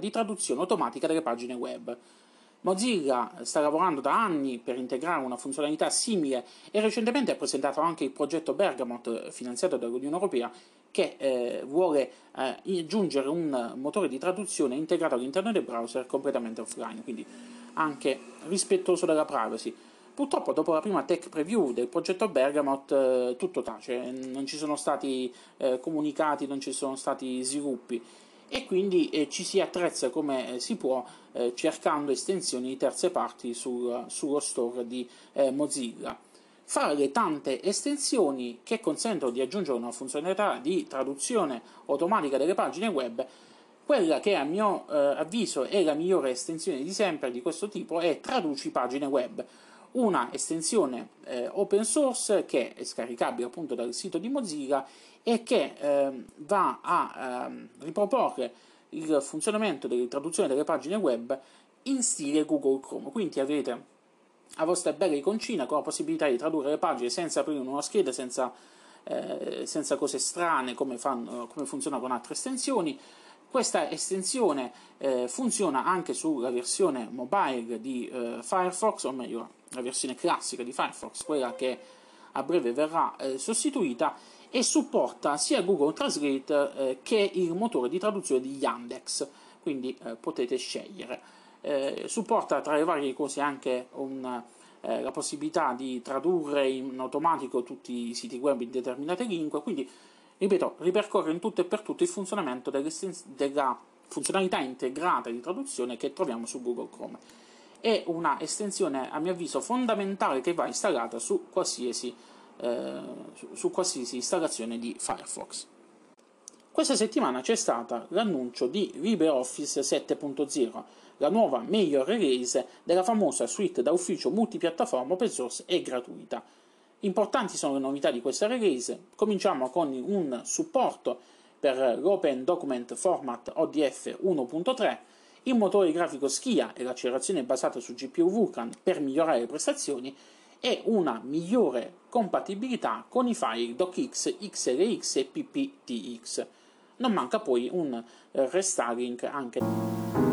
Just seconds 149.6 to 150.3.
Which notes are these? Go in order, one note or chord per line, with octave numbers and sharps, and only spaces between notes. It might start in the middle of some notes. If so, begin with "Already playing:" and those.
Already playing: A2 F3 A#3 C#4 E4
C3 D#3 G#3 B3